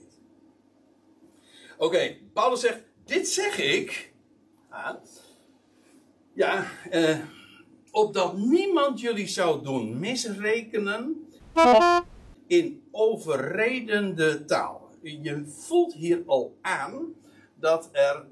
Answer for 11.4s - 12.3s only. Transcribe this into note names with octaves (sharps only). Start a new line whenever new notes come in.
E4
B3
A3
F4